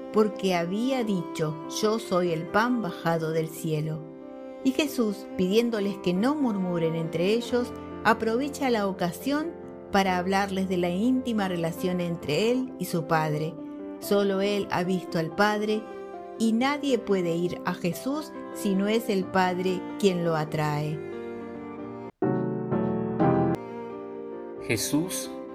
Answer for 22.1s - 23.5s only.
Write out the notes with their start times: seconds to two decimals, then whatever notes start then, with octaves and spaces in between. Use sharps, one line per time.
22.22 C3 D#3 F#3 A3 F#4
22.71 E2 B2 F#3 A3
23.19 F2 C3 E3 G#3 G4